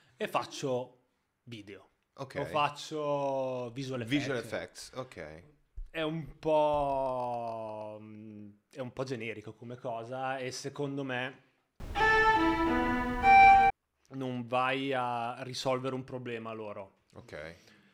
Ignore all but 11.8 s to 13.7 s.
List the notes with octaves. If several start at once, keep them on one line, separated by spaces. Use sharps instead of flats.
A4
E4
B3
A#3 G5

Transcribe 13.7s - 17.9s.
non vai a risolvere un problema loro. Ok.